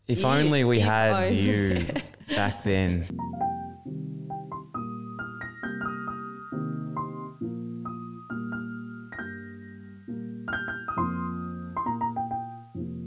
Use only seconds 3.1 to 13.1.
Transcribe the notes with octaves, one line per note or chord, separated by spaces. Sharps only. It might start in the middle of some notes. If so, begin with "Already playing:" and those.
Already playing: F2 C3 G3 A#3
A#5
F5
G5
C3 D#3 G3
G5
C6
A#2 G3 A#3 D#6
F6
A#6
C3 G3 A#3 G6
F6
D#6
D#6
C3 D#3 A#3
C6
A#2 F3 A#3
D#6
A#2 G3 A#3 F6
F6
A#6
G2 G3 A#3 G6
A#2 G3 A#3
F6
G6
G6
D#6
F2 F3 A#3 C6
C6
A#2 A#3 A#5
A#5
G5
G5
F2 C3 F3 A#3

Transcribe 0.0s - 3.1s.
if only we if had only- you back then.